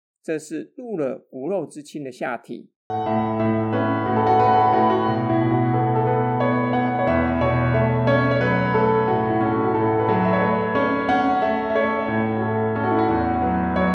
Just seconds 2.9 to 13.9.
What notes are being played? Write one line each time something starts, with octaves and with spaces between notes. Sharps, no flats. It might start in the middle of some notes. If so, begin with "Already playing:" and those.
Already playing: A2 A3 F#5
A2 E5
A2 E5
C#4 B4
A2 F#4
A4
F#4
A2 B4
A4
A2 F#4
F#4
B2 F#4
E4
B2
F#4
B3 A4
A4
B3 B4
B3 C#5
B3 F#5
C#5
E2 E5
B2 C#5
A3 E5
C#4 C#5
C#5
F#3 B4
A3 A4
A2 F#4
E4
C#4 A4
F#4
F#4
A2 A4
B4
F#3 A4
E5
C#5
A3 B4
C#4 C#5
C#4 F#5
A3 E5
E5
A3 C#5
A2
F#4
A2 A4
C#4 A4
F#4
E4
F#4
E2 F#4
F#3 B4
F#3 C#5